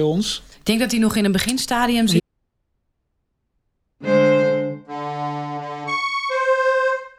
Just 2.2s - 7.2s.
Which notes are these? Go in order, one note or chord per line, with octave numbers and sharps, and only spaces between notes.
D3 G#3 C5
D3
D3
C#6
C5